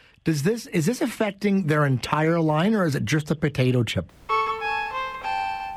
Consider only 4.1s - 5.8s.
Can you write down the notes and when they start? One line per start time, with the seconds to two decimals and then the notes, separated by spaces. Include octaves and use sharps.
4.29 A4 C#6
4.61 G#5 A5
4.93 C5
5.23 G5 A5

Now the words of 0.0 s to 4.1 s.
Does this is this affecting their entire line, or is it just a potato chip